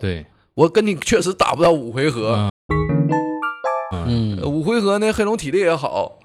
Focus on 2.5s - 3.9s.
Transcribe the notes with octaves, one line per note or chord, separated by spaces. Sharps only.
G#1 D2 D#3 G#4 C#6 B6
D3 E3 A#3 C#4
D#4 B4 A5
D6 F6
C5 E5 G#5 A5 D6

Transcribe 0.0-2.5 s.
对，我跟你确实打不到五回合，